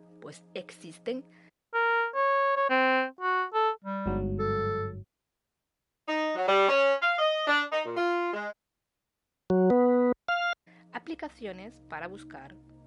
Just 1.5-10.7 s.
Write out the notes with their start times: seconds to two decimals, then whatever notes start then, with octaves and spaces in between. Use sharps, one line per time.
1.74 A#4
2.15 C#5
2.57 C#5
2.70 C4
3.21 F#4
3.54 A4
3.84 G3
4.06 G1 G#2 F#3
4.39 A4
6.07 D#4
6.34 F#3
6.47 G3
6.68 C#4
7.00 F5
7.18 D#5
7.47 D4
7.71 D#4
7.84 A#2
7.97 F4
8.33 G#3
9.50 F#3
9.70 B3
10.28 F5